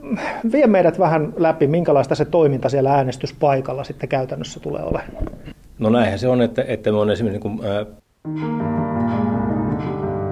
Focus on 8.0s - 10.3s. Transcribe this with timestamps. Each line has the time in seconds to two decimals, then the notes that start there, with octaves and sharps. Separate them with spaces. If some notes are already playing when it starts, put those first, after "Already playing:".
8.25 D#3
8.42 A#3
8.60 G2
8.78 G2
8.96 A#2
9.13 G#3
9.32 C2
9.49 D#4
9.68 D3
9.86 G3
10.03 G2